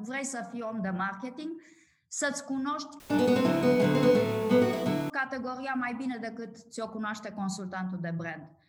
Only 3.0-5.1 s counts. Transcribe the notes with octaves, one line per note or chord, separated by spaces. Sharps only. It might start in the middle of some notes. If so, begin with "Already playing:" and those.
F#2 F#3 B3 D4
B3
C4
D2 D3 F#3 E4
B3
D2 D3 F#3 A3
C4
B3
A2 F#3 A3
A2 F#3 B3
F#4
E4
D3 F#3 E4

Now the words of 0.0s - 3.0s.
vrei să fii om de marketing, să-ți cunoști